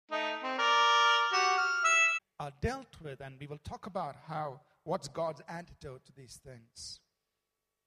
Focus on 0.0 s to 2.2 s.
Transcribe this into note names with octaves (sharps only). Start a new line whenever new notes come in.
A3 D#4
C4
A#4 D5
F#4 G4
F6
E5 E6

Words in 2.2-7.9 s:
uh, dealt with, and we will talk about how what's God's antidote to these things.